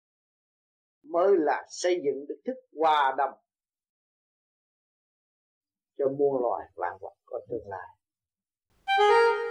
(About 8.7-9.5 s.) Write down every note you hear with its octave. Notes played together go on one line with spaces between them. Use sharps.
G5
G#4
A#4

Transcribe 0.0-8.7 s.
Mới là xây dựng được thức hòa đồng cho muôn loài vạn vật có tương lai